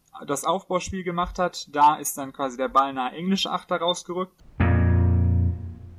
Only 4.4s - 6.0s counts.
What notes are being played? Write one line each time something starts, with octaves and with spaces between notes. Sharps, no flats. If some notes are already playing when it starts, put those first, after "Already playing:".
F2 A#2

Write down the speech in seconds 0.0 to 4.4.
das Aufbauspiel gemacht hat. Da ist dann quasi der beinahe englische Achter rausgerückt.